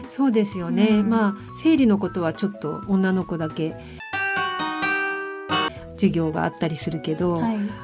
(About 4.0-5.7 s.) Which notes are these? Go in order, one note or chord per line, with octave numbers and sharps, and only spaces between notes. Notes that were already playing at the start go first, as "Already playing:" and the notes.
Already playing: A5
G4 G5
F#4 F#5
D#4 D#5
G4 G5
G3 A#3 D#4 F#4 F#5